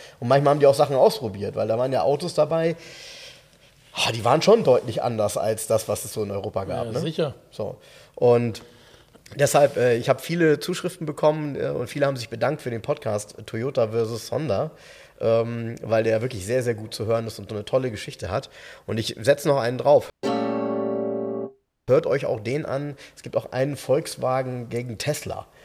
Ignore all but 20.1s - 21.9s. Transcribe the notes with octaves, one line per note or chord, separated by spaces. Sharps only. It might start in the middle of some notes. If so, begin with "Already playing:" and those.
A#2 G3 A3 C#4 G4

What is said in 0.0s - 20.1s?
Und manchmal haben die auch Sachen ausprobiert, weil da waren ja Autos dabei, oh, die waren schon deutlich anders als das, was es so in Europa gab. Ja, ne? Sicher. So. Und deshalb, äh, ich habe viele Zuschriften bekommen äh, und viele haben sich bedankt für den Podcast Toyota versus Honda ähm, weil der wirklich sehr, sehr gut zu hören ist und so eine tolle Geschichte hat. Und ich setze noch einen drauf.